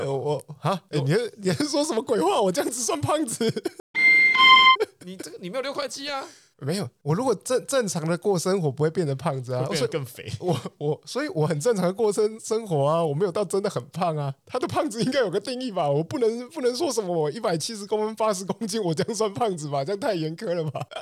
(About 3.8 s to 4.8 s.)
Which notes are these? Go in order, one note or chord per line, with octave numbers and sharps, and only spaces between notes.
C7
C6